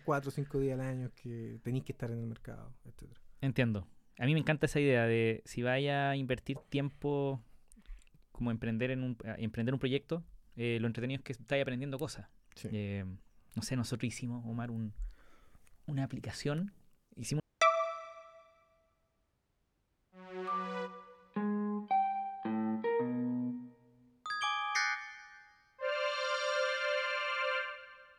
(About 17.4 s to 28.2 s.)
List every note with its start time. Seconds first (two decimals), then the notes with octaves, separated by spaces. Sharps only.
17.61 E5 D6
20.12 F#3
20.47 B4 D6
21.36 G#3
21.91 G5
22.45 A2
22.84 A#4
22.99 B2
24.26 D#6 G#6
24.41 G#5 D6 D7 G7
24.75 F#6 G6 A6 A#6 C7 C#7
25.78 C5 D5 F6